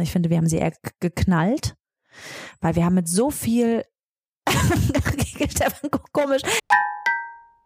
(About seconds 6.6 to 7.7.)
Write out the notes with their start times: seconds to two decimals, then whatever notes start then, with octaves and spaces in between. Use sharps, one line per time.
6.70 G#5 A5 B5 G6 A6 A#6
7.06 A#5 G6 B6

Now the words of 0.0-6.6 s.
Ich finde, wir haben sie eher geknallt, weil wir haben mit so viel Stefan, komisch.